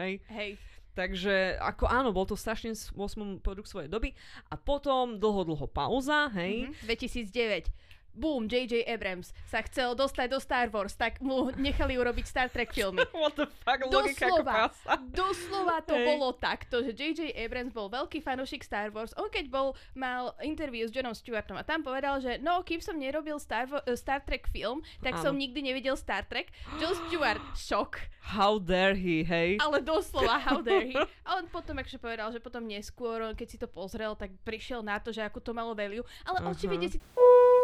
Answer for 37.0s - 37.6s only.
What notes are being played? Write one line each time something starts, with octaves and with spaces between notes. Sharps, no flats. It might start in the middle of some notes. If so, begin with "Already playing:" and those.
B4